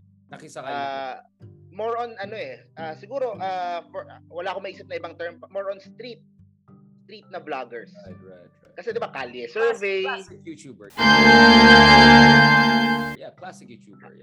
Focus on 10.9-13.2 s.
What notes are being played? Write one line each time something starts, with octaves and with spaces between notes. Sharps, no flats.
D2 A#3 G#5 A5 C6 G6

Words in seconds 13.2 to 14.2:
Yeah, classic YouTuber.